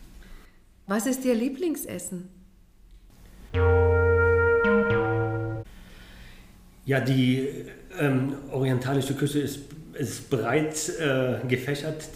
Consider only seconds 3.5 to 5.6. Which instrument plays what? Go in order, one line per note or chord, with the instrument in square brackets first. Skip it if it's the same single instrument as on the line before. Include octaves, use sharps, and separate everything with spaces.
[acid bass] F2 [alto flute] A#4
[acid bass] G#3
A2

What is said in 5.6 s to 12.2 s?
Ja, die ähm, orientalische Küche ist, ist breit äh, gefächert.